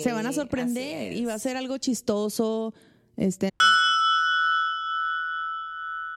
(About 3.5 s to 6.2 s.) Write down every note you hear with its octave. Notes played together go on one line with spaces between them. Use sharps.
E6 F#6